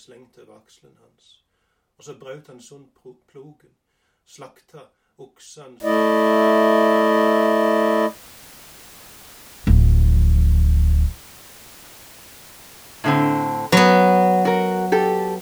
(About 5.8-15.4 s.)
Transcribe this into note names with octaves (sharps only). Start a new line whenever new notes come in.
A3 E4 D5 D#5
D1 F3
A2 D3 C4
F#3 B3 B4
F#4 A#4
G4 A4